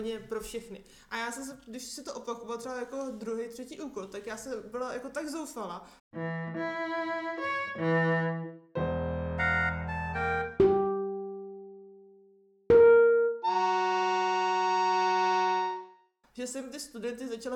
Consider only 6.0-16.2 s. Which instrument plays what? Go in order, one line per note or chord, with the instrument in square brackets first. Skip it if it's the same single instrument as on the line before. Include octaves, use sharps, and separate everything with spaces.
[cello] E3
E4
C#5
E3
[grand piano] E1 E2 C5
[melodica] F5 F#5 A#5
A5
A#3 A#4 G5
[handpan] G4
A#4
[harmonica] F#4 A#5